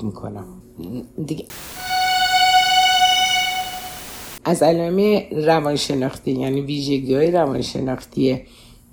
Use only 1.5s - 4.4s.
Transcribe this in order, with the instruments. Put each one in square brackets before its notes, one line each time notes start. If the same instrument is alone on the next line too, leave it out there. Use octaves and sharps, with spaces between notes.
[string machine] F#5 F#6